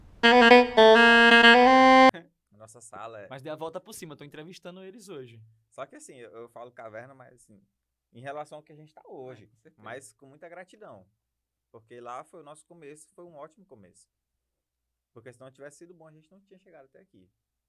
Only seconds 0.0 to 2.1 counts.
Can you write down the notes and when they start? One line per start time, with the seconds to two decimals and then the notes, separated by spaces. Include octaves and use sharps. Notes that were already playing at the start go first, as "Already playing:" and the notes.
0.23 A#3
0.32 B3
0.42 A#3
0.50 B3
0.77 A3
0.95 A#3
1.31 A#3
1.43 A#3
1.55 B3
1.66 C4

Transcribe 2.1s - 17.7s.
Nossa sala é. Mas dei a volta por cima, tô entrevistando eles hoje. Só que assim, eu, eu falo caverna, mas assim, em relação ao que a gente está hoje. com certeza. mas com muita gratidão. Porque lá foi o nosso começo, foi um ótimo começo. Porque se não tivesse sido bom, a gente não tinha chegado até aqui.